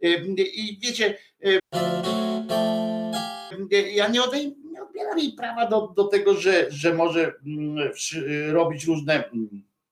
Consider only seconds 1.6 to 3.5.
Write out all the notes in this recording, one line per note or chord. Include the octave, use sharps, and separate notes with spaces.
D2 F3 F4 D5 E5
F#3 A3 C4 C#4 F#4
F3 A3 D5 G5
G4 F5 G#5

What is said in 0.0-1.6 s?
I wiecie,